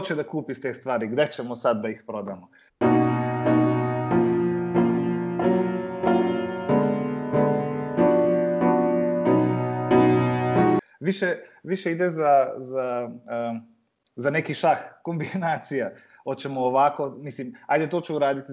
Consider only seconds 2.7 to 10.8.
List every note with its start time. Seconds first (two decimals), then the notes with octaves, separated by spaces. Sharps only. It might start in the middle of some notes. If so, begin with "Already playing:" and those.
2.81 B2 A#3 D#4 F#4
3.45 B2 A#3 D#4 F#4
4.11 F3 A#3 F4
4.74 F3 A#3 F4
5.39 F#3 A#3 F4
6.03 F#3 A#3 F4
6.69 D3 G#3 B3
7.33 D3 G#3 B3
7.97 F3 B3 D4 F#4
8.61 F3 B3 D4 F#4
9.25 B2 F#3 B3 D#4
9.90 B2 F#3 B3 D#4
10.55 F3 G#3 D#4 F#4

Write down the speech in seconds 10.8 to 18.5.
Više, više ide za, za, um, za neki šah, kombinacija. Hoćemo ovako, mislim, ajde to ću uraditi